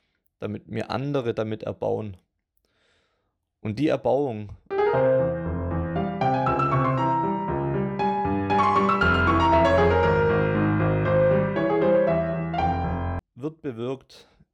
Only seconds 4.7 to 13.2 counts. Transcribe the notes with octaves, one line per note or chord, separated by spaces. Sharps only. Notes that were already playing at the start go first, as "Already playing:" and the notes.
G4
G#4
A#4
C3 C5
E2
F1
E2
G3 F5
C3 G5
G#5
C#2 E6
E6
C3 C#6
C6
E3 A#5
G3
C#2
G3
G3 G#5
G2
G3 G#5
C#6
C6
G3 C#6
E6
F1 F6
F6
E3 C#6
A#5
F1 E5
C#5
F2 G#4
A#4
G#1 A#4
G#1
G#2
G#1
G#1 C5
G3
E3 C#5
G#4
G3 C5
C#5
E2 E5
E2
F5
F1 G5
F1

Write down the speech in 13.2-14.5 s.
wird bewirkt,